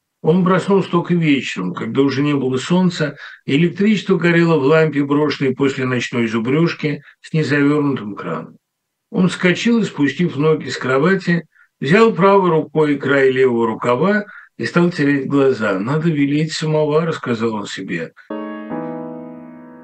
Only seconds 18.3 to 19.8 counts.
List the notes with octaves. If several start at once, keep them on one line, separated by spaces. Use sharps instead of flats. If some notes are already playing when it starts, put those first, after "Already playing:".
Already playing: A3 D#4 G#4 C#5
E3 B3 D#4